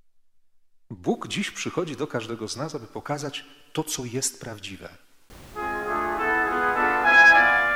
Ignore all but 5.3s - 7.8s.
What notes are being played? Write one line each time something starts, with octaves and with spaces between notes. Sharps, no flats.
G#3 C4 F4 G#4
A3 D4 F4 G#4
B3 E4 A4
G#3 B3 F4 G#4
B3 D4 F4 A4
G#3 C4 E4 E5 G#5
B3 F4 D5 F5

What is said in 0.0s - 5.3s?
Bóg dziś przychodzi do każdego z nas, aby pokazać to, co jest prawdziwe.